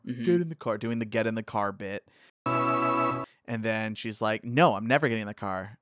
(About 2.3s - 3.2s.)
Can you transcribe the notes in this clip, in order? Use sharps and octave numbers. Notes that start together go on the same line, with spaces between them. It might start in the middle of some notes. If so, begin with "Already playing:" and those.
B2 C#4 E4 E6